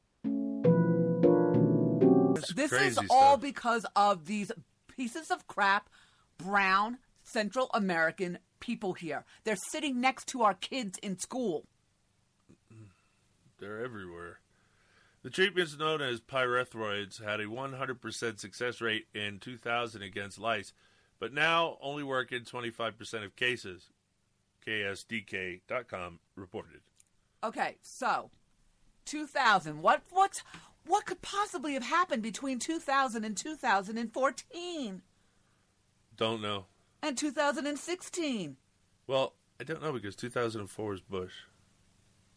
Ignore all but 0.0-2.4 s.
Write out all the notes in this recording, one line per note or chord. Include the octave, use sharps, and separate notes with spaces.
A3 C#4
B2 E3 F3 B4
D4 F4 A#4 B4 C#5
B2 D#3 E3 A3 C#4
F#3 C4 C#4 F#4 G4